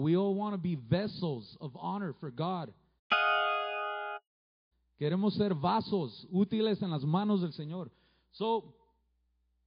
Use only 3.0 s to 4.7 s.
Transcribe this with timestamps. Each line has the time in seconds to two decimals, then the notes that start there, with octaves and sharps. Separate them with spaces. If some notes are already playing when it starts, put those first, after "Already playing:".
3.12 G#4 D#5 F5 F#5